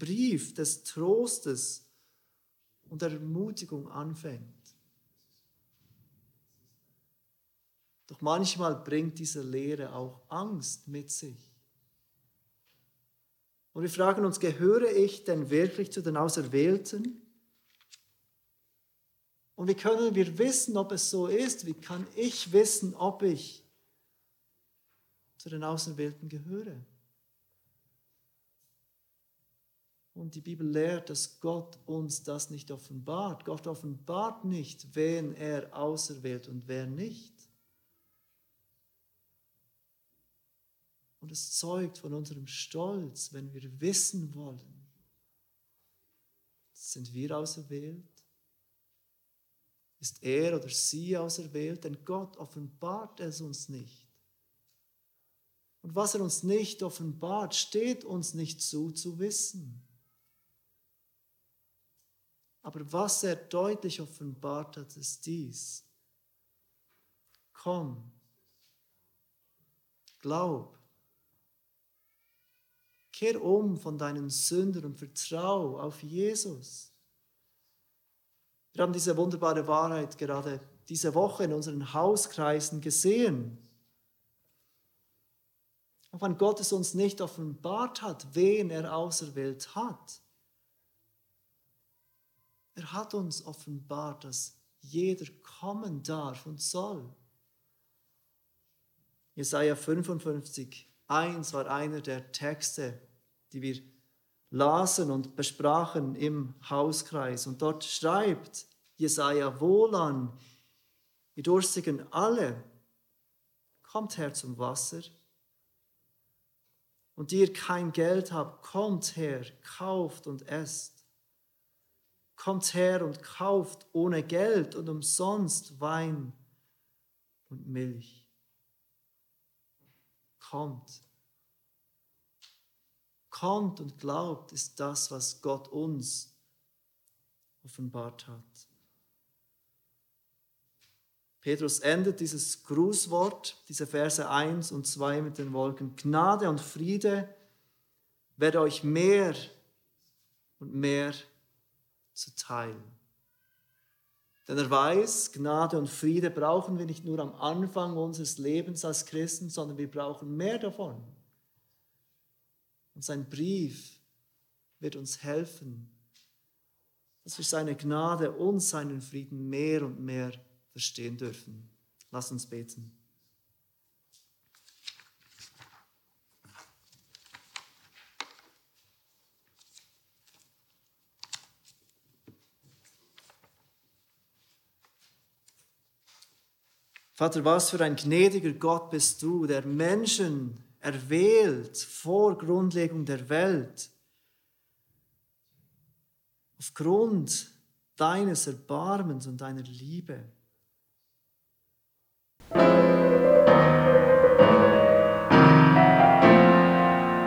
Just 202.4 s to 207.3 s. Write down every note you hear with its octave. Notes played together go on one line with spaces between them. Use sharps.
E5
F3 G#3 C4 E4 C#5 D#5
B4
B4 C#5
B4 C#5
C5 D5
B4 C#5
D#2 D#3 F#3 B3 D#4 C5
C5
B4
C5
B4 C#5
G#2 E3 A3 B4 C#5
B4 C#5
C#5 D#5
F2 C3 D#3 F#3
E5 F#5
F5 G5
A#2 F3 A3 C4 E4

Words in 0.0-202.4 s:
Brief des Trostes und der Ermutigung anfängt. Doch manchmal bringt diese Lehre auch Angst mit sich. Und wir fragen uns, gehöre ich denn wirklich zu den Auserwählten? Und wie können wir wissen, ob es so ist? Wie kann ich wissen, ob ich zu den Auserwählten gehöre? Und die Bibel lehrt, dass Gott uns das nicht offenbart. Gott offenbart nicht, wen er auserwählt und wer nicht. Und es zeugt von unserem Stolz, wenn wir wissen wollen, sind wir auserwählt ist er oder sie auserwählt, denn Gott offenbart es uns nicht. Und was er uns nicht offenbart, steht uns nicht zu zu wissen. Aber was er deutlich offenbart hat, ist dies. Komm, glaub, kehr um von deinen Sünden und vertrau auf Jesus. Wir haben diese wunderbare Wahrheit gerade diese Woche in unseren Hauskreisen gesehen. Auch wenn Gott es uns nicht offenbart hat, wen er auserwählt hat. Er hat uns offenbart, dass jeder kommen darf und soll. Jesaja 55, 1 war einer der Texte, die wir lasen und besprachen im Hauskreis. Und dort schreibt Jesaja: Wohlan, ihr Durstigen alle, kommt her zum Wasser. Und ihr kein Geld habt, kommt her, kauft und esst. Kommt her und kauft ohne Geld und umsonst Wein und Milch kommt. Kommt und glaubt, ist das, was Gott uns offenbart hat. Petrus endet dieses Grußwort, diese Verse 1 und 2 mit den Wolken. Gnade und Friede werde euch mehr und mehr zuteil. Denn er weiß, Gnade und Friede brauchen wir nicht nur am Anfang unseres Lebens als Christen, sondern wir brauchen mehr davon. Und sein Brief wird uns helfen, dass wir seine Gnade und seinen Frieden mehr und mehr verstehen dürfen. Lass uns beten. Vater, was für ein gnädiger Gott bist du, der Menschen erwählt vor Grundlegung der Welt. Aufgrund deines Erbarmens und deiner Liebe.